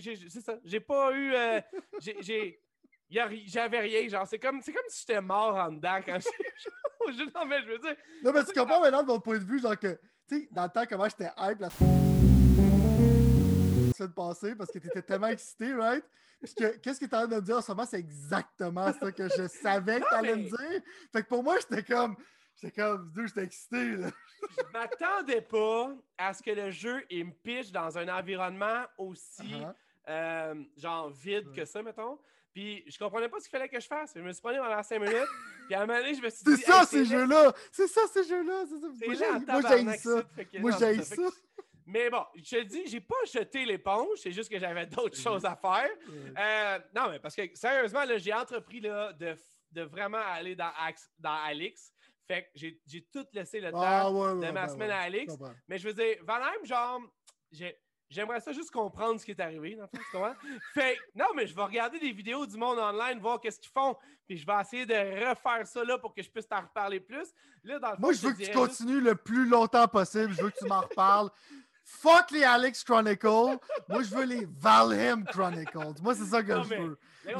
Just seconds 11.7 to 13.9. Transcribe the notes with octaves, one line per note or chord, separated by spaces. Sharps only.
D#2 C#3 F#3
C2 B2
D2 D3 G3
G3
A3
C2 C3 A#3
F#2 D3
B2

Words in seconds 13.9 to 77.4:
semaine passée parce que tu étais tellement excité, right? Puis que, qu'est-ce que tu en train de me dire en ce moment, c'est exactement ça que je savais que tu allais mais- me dire. Fait que pour moi, j'étais comme, j'étais comme, j'étais excité, là. je m'attendais pas à ce que le jeu il me pitche dans un environnement aussi. Uh-huh. euh, genre vide que ça, mettons. Puis je comprenais pas ce qu'il fallait que je fasse. Je me suis pris pendant 5 minutes. Puis à un moment donné, je me suis dit. C'est ça, hey, ces jeux-là! C'est ça, ces jeux-là! C'est ça. C'est Moi, j'ai- ça. Moi, j'ai ça Mais bon, je te dis, j'ai pas jeté l'éponge. C'est juste que j'avais d'autres choses à faire. Euh, non, mais parce que sérieusement, j'ai entrepris là, de, de vraiment aller dans, dans Alix. Fait que j'ai j'ai tout laissé le temps Ah, ouais, ouais, de ma semaine à Alix. Mais je veux dire, Valheim, genre, j'ai- J'aimerais ça juste comprendre ce qui est arrivé, dans le fond, tu comprends? Fait non, mais je vais regarder des vidéos du monde online, voir qu'est-ce qu'ils font, puis je vais essayer de refaire ça là pour que je puisse t'en reparler plus. Là, dans le fond, Moi, je te veux que tu continues le plus longtemps possible. Je veux que tu m'en reparles. Fuck les Alex Chronicles. Moi, je veux les Valheim Chronicles. Moi, c'est ça que Non, je mais- veux. Tu